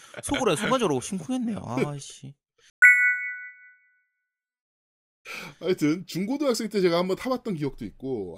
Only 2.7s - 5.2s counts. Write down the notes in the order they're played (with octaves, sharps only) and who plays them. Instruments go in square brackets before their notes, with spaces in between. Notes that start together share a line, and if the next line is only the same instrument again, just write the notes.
[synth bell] F#6 B6 C#7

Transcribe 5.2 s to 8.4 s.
하여튼, 중고등학생 때 제가 한번 타봤던 기억도 있고.